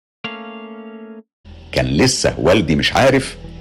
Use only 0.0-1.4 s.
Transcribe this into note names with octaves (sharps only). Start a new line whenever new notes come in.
A3 A#3 C#4 F5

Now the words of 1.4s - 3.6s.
كان لسه والدي مش عارف